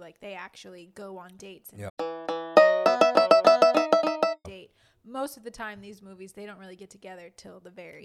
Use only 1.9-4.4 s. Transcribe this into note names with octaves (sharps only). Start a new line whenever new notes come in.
E3
E3
F#3 D#5
B3 E5
E5
F#3 E5
E5
B3 E5
E5
D#4 E5
E5
D#4 E5
E5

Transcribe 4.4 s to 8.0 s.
date. Most of the time, these movies they don't really get together till the very.